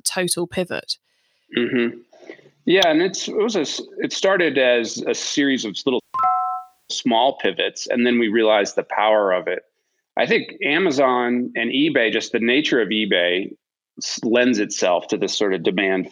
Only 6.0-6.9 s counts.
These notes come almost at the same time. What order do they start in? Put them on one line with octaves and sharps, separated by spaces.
C6 E6 F#5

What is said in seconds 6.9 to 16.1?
small pivots, and then we realized the power of it. I think Amazon and eBay, just the nature of eBay, lends itself to this sort of demand